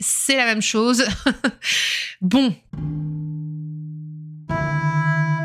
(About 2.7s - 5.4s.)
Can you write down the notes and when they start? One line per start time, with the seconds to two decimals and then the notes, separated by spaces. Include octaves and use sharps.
2.73 D#3 D4
4.49 D3 D#3 E4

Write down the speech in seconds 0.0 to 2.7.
c'est la même chose. bon,